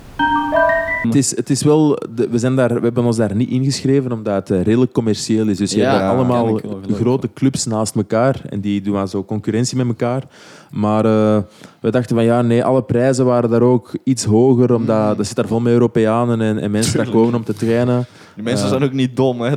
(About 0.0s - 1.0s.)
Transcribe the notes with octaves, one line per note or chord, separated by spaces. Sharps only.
D4 A#5 G6 G7
D6
D#5 E5 B5 G6
A#6
B6